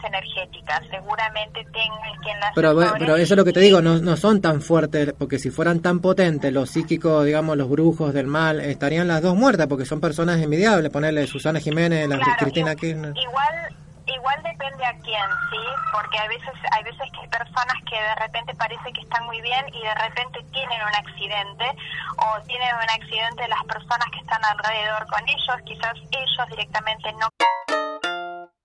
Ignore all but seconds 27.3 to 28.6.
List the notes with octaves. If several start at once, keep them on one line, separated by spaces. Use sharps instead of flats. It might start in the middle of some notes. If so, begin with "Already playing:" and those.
C#5 F5 A#5 B5
D4 A4 D#5
F3 F5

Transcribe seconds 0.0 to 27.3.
energéticas, seguramente tengan quien las Pero, pero eso es lo que te digo, no, no son tan fuertes, porque si fueran tan potentes, los psíquicos, digamos, los brujos del mal, estarían las dos muertas, porque son personas envidiables, ponerle Susana Jiménez, la Claro, Cristina Kirchner. Igual, igual depende a quién, ¿sí? Porque a veces, hay veces que hay personas que de repente parece que están muy bien y de repente tienen un accidente o tienen un accidente las personas que están alrededor con ellos, quizás ellos directamente no